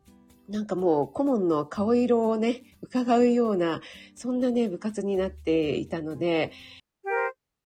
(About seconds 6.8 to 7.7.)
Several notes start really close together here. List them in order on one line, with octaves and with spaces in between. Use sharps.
G4 A#4 C5